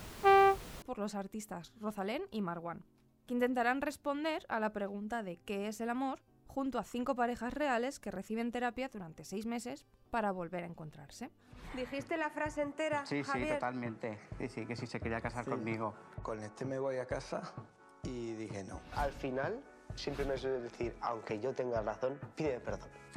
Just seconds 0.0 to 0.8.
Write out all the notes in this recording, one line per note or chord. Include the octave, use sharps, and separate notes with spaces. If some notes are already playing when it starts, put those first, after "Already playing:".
G4